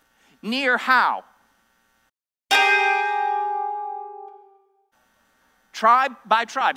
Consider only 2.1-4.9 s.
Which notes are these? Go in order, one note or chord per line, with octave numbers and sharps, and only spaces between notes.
G4 G#4 A#5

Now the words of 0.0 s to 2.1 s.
near how?